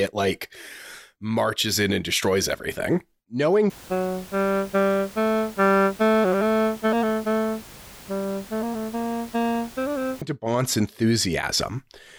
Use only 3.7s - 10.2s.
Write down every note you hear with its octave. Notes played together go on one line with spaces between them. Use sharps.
F#3
G3
G3
A3
G3
A3
F#3
G3
A3
A3
A#3
A3
A3
G3
A3
A#3
A3
A#3
A#3
C4
D4
C4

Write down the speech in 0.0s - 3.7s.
it like marches in and destroys everything. Knowing